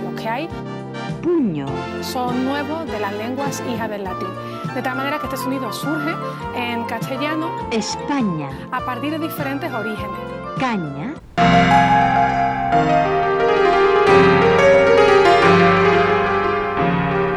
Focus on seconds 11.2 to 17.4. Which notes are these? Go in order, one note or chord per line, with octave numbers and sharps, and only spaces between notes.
C2 A#2 F3 F5
F5
G#5
G#5
G5
F5
G5
F2 D#3 F5
D#5
G4
G4
A#4
G#4
G4
F4
G4
G#4
G#4
G1 F2 C#3 F3 G4
A#4
C#5
C#5
A#4
G#4
G4
F4
G1 G2 F3 G4
F4
G4
G#4
F4
G#4
G4
F4
D#2 C#3 F3
G4